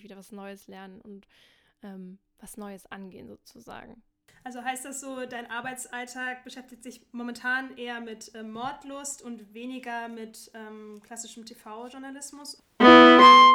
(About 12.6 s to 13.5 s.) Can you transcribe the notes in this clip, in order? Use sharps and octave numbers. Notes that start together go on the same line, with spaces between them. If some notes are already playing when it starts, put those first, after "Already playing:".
B3 E4
C6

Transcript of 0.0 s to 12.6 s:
ich wieder was Neues lernen und ähm, was Neues angehen sozusagen. Also heißt das so, dein Arbeitsalltag beschäftigt sich momentan eher mit äh, Mordlust und weniger mit ähm, klassischem TV-Journalismus?